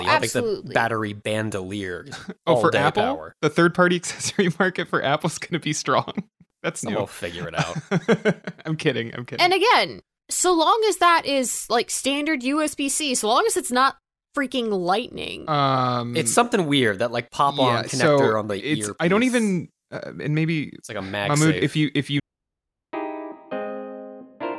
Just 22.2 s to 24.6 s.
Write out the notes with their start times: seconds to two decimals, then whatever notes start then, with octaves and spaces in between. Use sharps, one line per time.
22.93 D#4 E4 G4 G#4
23.51 G#3 C4 D#5
24.40 D4 E4 F4 A#4 C5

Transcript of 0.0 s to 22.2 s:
no, I'll make the battery bandolier. Oh, all for day Apple, power. the third party accessory market for Apple's going to be strong. That's new. We'll figure it out. I'm kidding. I'm kidding. And again, so long as that is like standard USB C, so long as it's not freaking lightning. um, it's something weird that like pop on yeah, connector so on the it's, ear. I don't even, uh, and maybe It's like a mag Mahmoud, if you if you